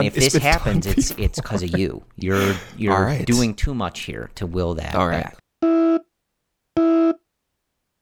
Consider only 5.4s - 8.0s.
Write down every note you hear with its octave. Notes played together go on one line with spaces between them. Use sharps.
E4
E4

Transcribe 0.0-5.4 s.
if this happens, it's it's because of you. You're you're right. doing too much here to will that. all right. back.